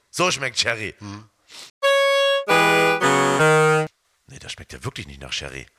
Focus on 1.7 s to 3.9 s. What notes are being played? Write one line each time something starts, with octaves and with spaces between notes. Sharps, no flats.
C#5
E3 G#3 G4 G#4 B4
C#3 F#3 B3
D#3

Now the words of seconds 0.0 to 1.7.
So schmeckt Sherry. Hm.